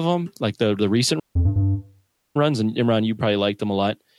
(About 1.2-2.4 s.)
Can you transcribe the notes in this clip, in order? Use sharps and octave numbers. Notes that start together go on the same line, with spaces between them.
F2
G2
G2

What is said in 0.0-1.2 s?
of them, like the the recent